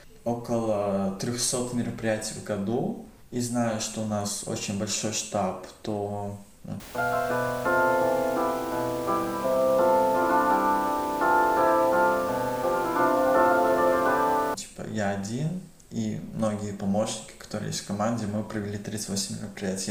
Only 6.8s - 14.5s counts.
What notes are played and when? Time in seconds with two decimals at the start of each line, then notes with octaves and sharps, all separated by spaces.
6.95 B2 F5
7.12 C5 E5
7.29 B2 B4 D5
7.65 C3 F4 A4
8.01 E3
8.36 B3 E4 G4
8.72 B2
9.07 G3 E4 G4
9.44 C3
9.78 B3 F4 A4
10.14 G3 F4
10.22 E4
10.29 D4 F4
10.49 G3 E4 G4
10.85 G3
11.21 E3 F4 A4
11.56 C3 E4 G4
11.92 G3 F4 A4
12.27 B2
12.63 F3 G4
12.74 F4
12.84 E4
12.95 C3 D4 F4
13.17 F4
13.25 G4
13.34 A2 F4 A4
13.50 F5
13.64 E5
13.70 F3
13.77 D5
13.92 C5
14.05 D3 G4 B4